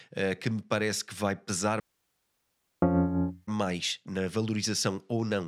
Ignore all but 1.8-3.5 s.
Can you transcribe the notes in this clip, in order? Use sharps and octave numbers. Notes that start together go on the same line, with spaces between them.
F2 F3 C#4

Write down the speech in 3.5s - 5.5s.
mais na valorização ou não